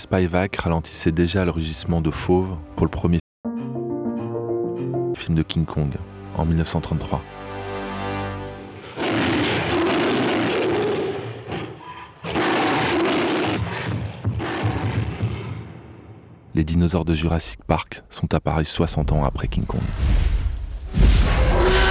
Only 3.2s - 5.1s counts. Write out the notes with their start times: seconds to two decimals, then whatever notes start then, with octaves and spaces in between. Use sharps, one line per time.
3.45 A#3
3.60 C3
3.75 F4
3.90 D4
4.05 A#3
4.19 A#2
4.34 A#4
4.49 F4
4.64 F3
4.79 C3
4.94 F4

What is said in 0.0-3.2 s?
Spivak ralentissait déjà le rugissement de fauve pour le premier